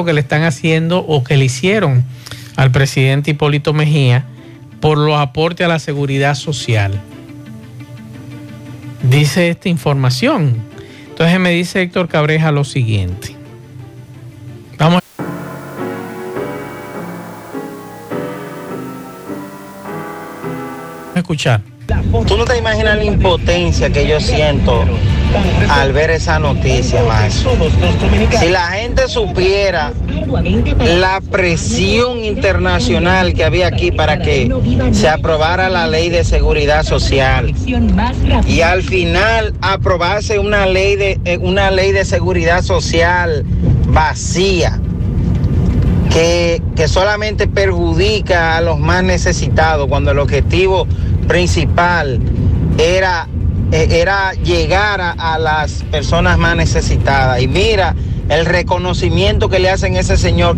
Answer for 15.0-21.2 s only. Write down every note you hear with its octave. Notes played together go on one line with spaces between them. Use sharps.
F#1 F#2 D3 F3 A3
A2 F#3 A#3 C#4 F#4
C#2 C#3 F#3 B3 D4
A1 A2 F3
D#3 G#3 C#4
E2 C#3 F#3 B3 D4
C3 D#3 F#3
G2 D3 G3
G#1 G2 E3 G#3
E2 C3 E3